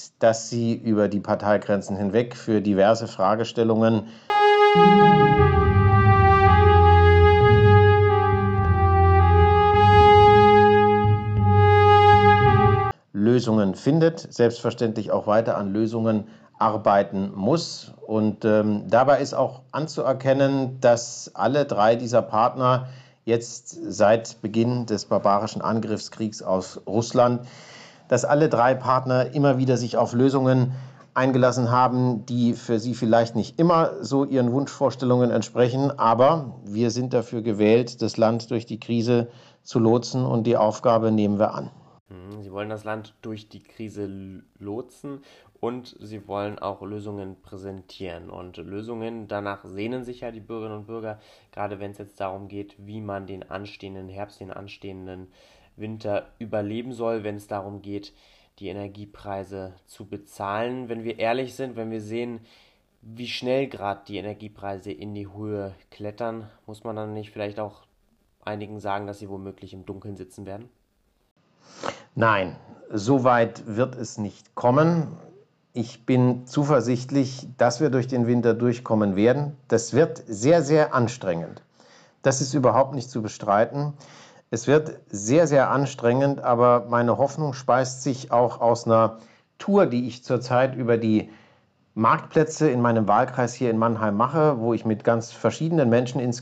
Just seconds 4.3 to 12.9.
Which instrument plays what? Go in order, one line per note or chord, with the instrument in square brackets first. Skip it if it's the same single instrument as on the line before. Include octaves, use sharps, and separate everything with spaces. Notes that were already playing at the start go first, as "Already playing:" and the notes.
Already playing: [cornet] G#4
[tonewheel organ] F3
G3
D#3
C#3
[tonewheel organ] F2 [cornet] G4
[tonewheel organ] F2
G2
G#2
G2
F2
G2
[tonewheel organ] F2 [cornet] G#4
[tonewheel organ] A#2
G#2
G2
[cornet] G4
[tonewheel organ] G2
F2
[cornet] G#4
[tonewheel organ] G2 [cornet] G#4
[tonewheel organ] F2
G2
G#2
[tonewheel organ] G2 [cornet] G#4
[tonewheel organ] A#2
[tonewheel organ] G#2 [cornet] G4